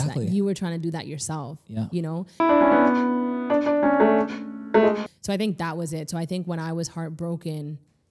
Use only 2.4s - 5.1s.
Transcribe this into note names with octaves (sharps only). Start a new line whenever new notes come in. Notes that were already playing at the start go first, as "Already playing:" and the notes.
Already playing: E4
D4
C#4
B3
D4
D4
C#4
A3
A3
G#3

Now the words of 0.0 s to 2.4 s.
Exactly. that. You were trying to do that yourself. Yeah. you know.